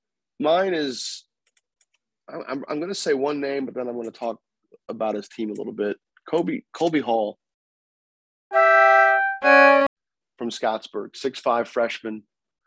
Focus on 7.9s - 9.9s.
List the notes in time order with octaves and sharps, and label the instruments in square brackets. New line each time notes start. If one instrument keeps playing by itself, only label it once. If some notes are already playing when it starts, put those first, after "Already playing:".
[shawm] G4 [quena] E5 [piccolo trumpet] G5
[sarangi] C#4 [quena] D5 [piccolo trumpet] F#5 [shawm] G#5